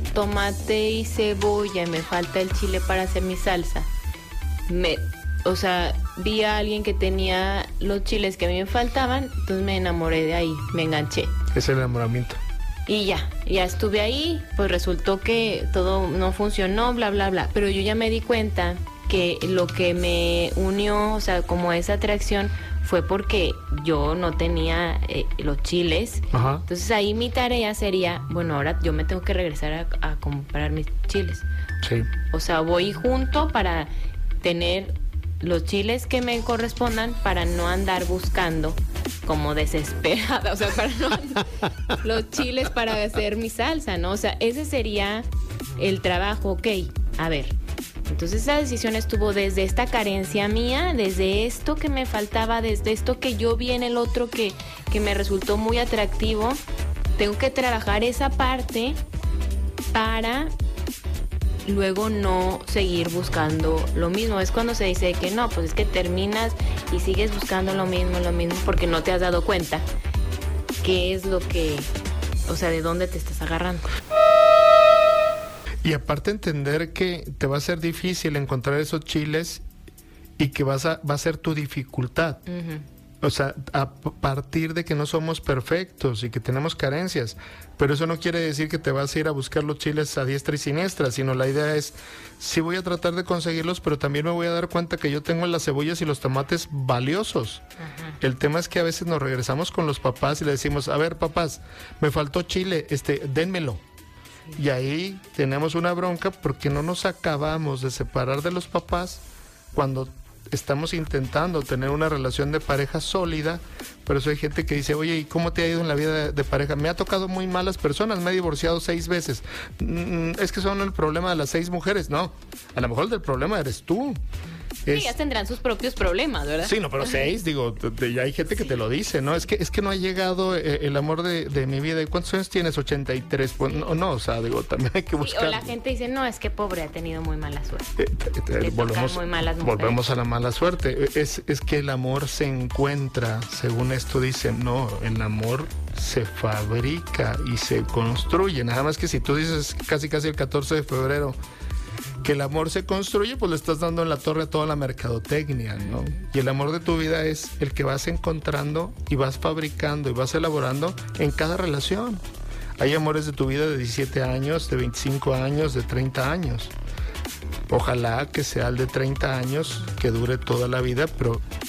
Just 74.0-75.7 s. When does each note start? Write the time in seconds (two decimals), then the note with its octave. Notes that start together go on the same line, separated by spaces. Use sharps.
74.13 D#5 E5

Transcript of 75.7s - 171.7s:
Y aparte entender que te va a ser difícil encontrar esos chiles y que vas a, va a ser tu dificultad. O sea, a partir de que no somos perfectos y que tenemos carencias. Pero eso no quiere decir que te vas a ir a buscar los chiles a diestra y siniestra, sino la idea es, sí voy a tratar de conseguirlos, pero también me voy a dar cuenta que yo tengo las cebollas y los tomates valiosos. El tema es que a veces nos regresamos con los papás y le decimos, a ver papás, me faltó chile, este, dénmelo. Y ahí tenemos una bronca porque no nos acabamos de separar de los papás cuando estamos intentando tener una relación de pareja sólida, pero eso hay gente que dice, oye, ¿y cómo te ha ido en la vida de, pareja? Me ha tocado muy malas personas, me he divorciado seis veces. Mm, es que son el problema de las seis mujeres, no. A lo mejor el problema eres tú. Sí, ellas tendrán sus propios problemas, ¿verdad? Sí, no, pero seis, digo, ya hay gente que te lo dice, ¿no? Es que es que no ha llegado eh, el amor de, mi vida. ¿Y cuántos años tienes? 83. Pues no, no, o sea, digo, también hay que buscar. o la gente dice, no, es que pobre ha tenido muy mala suerte. Eh, volvemos, muy malas volvemos a la mala suerte. Es, es que el amor se encuentra, según esto dice, no, el amor se fabrica y se construye. Nada más que si tú dices casi casi el 14 de febrero, que el amor se construye, pues le estás dando en la torre a toda la mercadotecnia, ¿no? Y el amor de tu vida es el que vas encontrando y vas fabricando y vas elaborando en cada relación. Hay amores de tu vida de 17 años, de 25 años, de 30 años. Ojalá que sea el de 30 años, que dure toda la vida, pero